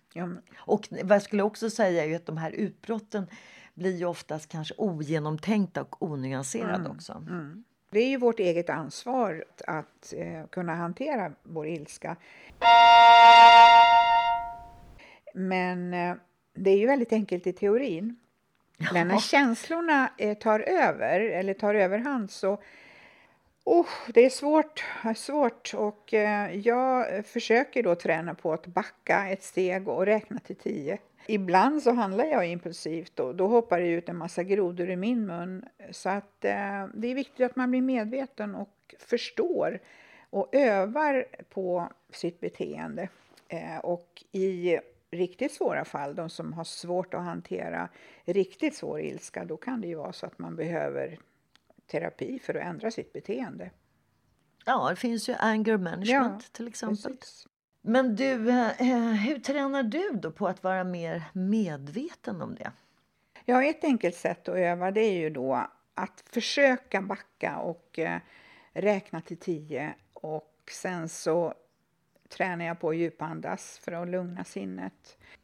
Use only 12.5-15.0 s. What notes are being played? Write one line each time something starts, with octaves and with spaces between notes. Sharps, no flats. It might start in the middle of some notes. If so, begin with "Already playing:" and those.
F5 A#5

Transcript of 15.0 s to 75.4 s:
Men eh, det är ju väldigt enkelt i teorin. Men när känslorna eh, tar över, eller tar överhand, så Oh, det är svårt, svårt och eh, jag försöker då träna på att backa ett steg och räkna till tio. Ibland så handlar jag impulsivt och då hoppar det ut en massa grodor i min mun. Så att eh, det är viktigt att man blir medveten och förstår och övar på sitt beteende. Eh, och i riktigt svåra fall, de som har svårt att hantera riktigt svår ilska, då kan det ju vara så att man behöver terapi för att ändra sitt beteende. Ja, det finns ju anger management ja, till exempel. Precis. Men du, eh, hur tränar du då på att vara mer medveten om det? Ja, ett enkelt sätt att öva det är ju då att försöka backa och eh, räkna till tio och sen så tränar jag på att djupandas för att lugna sinnet.